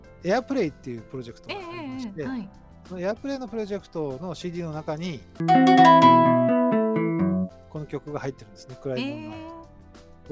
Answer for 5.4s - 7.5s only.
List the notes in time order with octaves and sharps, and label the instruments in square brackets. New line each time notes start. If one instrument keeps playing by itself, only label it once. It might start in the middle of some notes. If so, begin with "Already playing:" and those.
Already playing: [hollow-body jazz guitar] E3
[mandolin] F#4
[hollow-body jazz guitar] C4
[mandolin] F#4
[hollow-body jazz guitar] E3 [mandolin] F#4
[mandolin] E4
[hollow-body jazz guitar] B2 [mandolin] E4
[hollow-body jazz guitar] B2
B3
A3
E3
F#2